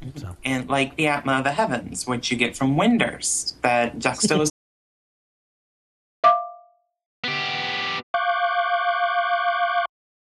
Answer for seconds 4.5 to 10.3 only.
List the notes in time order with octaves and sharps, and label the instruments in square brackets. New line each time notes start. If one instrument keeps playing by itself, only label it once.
[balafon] E5 F5 D6
[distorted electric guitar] B3 G4
[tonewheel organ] F5 C#6 D6 F#6 G6